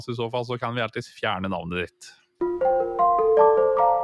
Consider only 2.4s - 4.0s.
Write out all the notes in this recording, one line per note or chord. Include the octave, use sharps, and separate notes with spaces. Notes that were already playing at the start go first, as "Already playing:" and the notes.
F4
C5 G5
A#4
F5 C6
A4
D5 A5 D6
C5
F5 A#5 D6